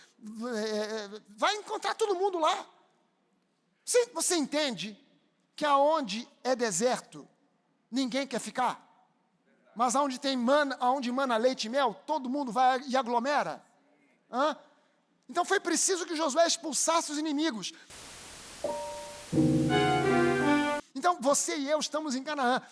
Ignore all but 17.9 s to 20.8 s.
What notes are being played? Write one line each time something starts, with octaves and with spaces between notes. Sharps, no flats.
D5 A#5
F#1 E2 D#3
F4 G#4 F#5
B3 F4 G4
D4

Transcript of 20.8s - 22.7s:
Então você e eu estamos em Canaã.